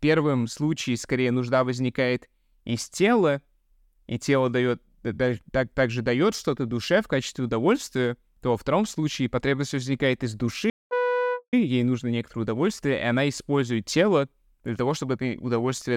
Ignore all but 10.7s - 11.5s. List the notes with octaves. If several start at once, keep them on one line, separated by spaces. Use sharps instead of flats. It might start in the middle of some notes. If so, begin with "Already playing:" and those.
B4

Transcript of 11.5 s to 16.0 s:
ей нужно некоторое удовольствие, и она использует тело для того, чтобы это удовольствие